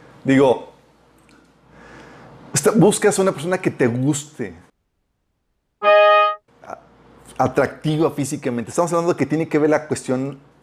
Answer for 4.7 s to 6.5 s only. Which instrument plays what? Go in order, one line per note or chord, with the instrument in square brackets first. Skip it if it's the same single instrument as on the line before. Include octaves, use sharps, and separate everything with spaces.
[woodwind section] G#4 D#5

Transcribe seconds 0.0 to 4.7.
Digo, buscas una persona que te guste,